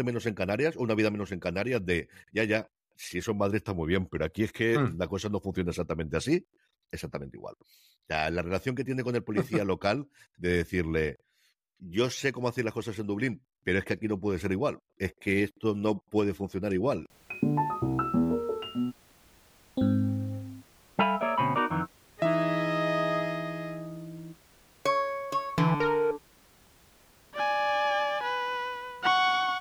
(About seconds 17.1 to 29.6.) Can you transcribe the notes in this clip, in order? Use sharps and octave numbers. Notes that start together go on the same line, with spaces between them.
D#7
D3
A5
D#6
C2
E6
E2
A#4
A4
F7
B2
G#2 C4
G3 A4 E5 F5 G#5 B5
A#3 G#4 C#5 D5 E5
D2 B2 C4 C#4 B5
B3 D#4 F#4 A#4 D5
F2 D#3 E3
E3 D#4 G#4 D#5 E5
C#5
C#5
D3 E3
A#4
D5 G#5
B4
F#5 C#6